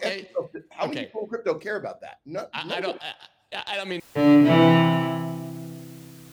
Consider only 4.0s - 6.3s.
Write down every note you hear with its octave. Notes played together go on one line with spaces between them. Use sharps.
D3
C3 E3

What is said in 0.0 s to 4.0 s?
okay. yourself, how many Okay. people in crypto care about that? No, I, I don't. I, I don't mean